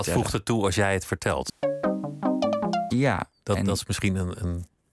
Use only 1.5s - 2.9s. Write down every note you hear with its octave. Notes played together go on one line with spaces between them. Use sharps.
D3 C#5
G3 C4 D#4
D3
G3 C4 D#4
A2 D5
D5
F3 G#3
F5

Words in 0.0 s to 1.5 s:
Wat voegt er toe als jij het vertelt?